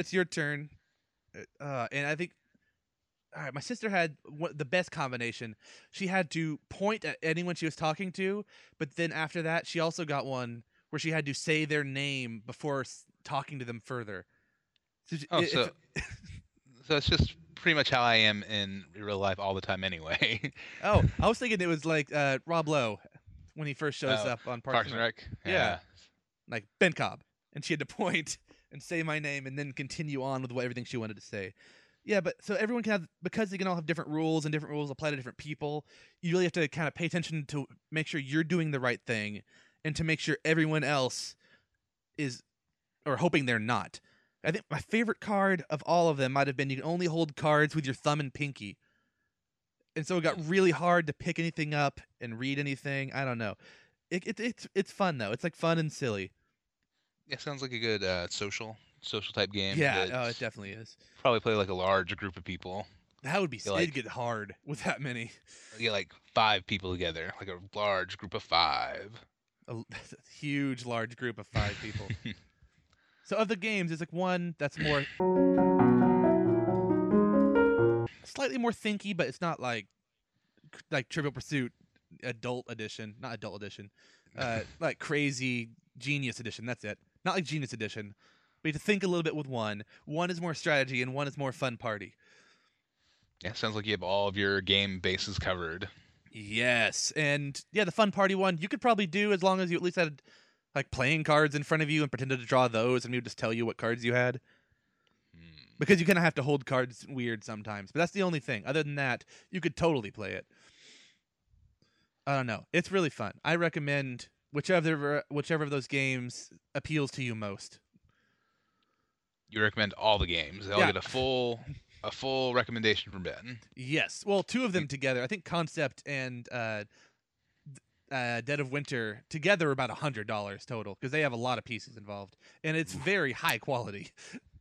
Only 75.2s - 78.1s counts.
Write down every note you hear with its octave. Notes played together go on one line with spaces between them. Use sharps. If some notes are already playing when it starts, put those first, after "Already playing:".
Already playing: F#3
C#4
F#3
B2
F#3
E4
A#2
F#3
D#4
G#3
C#4
A#4
A#2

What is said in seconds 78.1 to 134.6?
slightly more thinky, but it's not like like Trivial Pursuit Adult Edition, not Adult Edition, uh, like Crazy Genius Edition. That's it. Not like Genius Edition. We have to think a little bit with one. One is more strategy, and one is more fun party. Yeah, sounds like you have all of your game bases covered. Yes, and yeah, the fun party one you could probably do as long as you at least had like playing cards in front of you and pretended to draw those, and we would just tell you what cards you had. Hmm. Because you kind of have to hold cards weird sometimes, but that's the only thing. Other than that, you could totally play it. I don't know. It's really fun. I recommend whichever whichever of those games appeals to you most. You recommend all the games. They'll Yeah. get a full a full recommendation from Ben. Yes. Well, two of them together. I think Concept and uh, uh, Dead of Winter together are about a hundred dollars total because they have a lot of pieces involved, and it's very high quality.